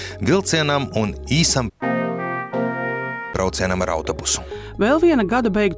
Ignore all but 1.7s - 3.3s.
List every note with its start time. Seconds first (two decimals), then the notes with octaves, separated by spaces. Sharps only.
1.82 C3 F3 A#3 D#4
2.18 G4
2.53 C3 F3 A#3 A#4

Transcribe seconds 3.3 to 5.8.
braucienam ar autobusu. Vēl viena gada beigu